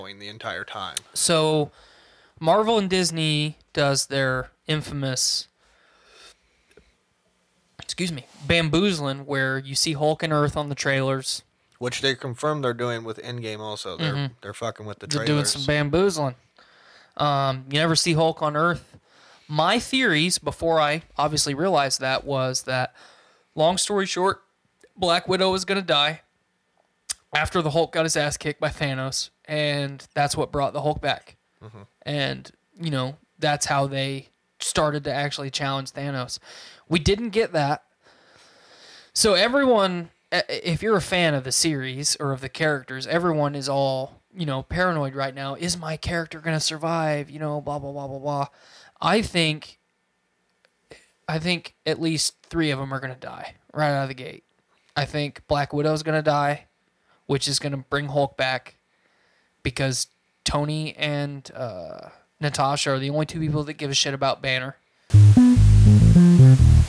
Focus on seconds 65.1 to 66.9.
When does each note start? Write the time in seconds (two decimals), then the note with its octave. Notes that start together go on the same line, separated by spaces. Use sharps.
65.14 G#2
65.37 B3
65.56 G#1
65.86 G#2
66.00 A1
66.15 F3
66.39 C3
66.59 D#1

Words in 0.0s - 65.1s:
going the entire time. So, Marvel and Disney does their infamous, excuse me, bamboozling, where you see Hulk and Earth on the trailers. Which they confirmed they're doing with Endgame also. They're they're fucking with the Mm-hmm. They're doing some bamboozling. Um, you never see Hulk on Earth. My theories before I obviously realized that was that, long story short, Black Widow is gonna die after the Hulk got his ass kicked by Thanos, and that's what brought the Hulk back. Mm-hmm. And you know that's how they started to actually challenge Thanos. We didn't get that. So everyone, eh, if you're a fan of the series or of the characters, everyone is all you know paranoid right now. Is my character gonna survive? You know, blah blah blah blah blah. I think, I think at least three of them are gonna die right out of the gate. I think Black Widow's gonna die, which is gonna bring Hulk back, because Tony and uh, Natasha are the only two people that give a shit about Banner.